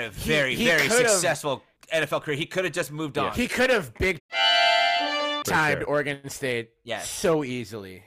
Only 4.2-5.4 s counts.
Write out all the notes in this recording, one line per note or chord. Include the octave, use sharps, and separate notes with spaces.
E5 F5 G5 A5 F#6
D4 D5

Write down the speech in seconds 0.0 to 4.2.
a very he very successful NFL career, he could have just moved on. He could have big